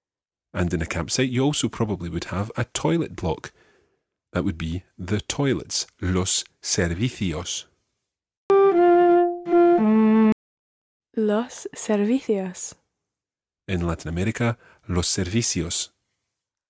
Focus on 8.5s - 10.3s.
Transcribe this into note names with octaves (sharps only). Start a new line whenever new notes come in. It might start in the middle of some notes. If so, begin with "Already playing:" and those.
Already playing: G4
F4
F4
A3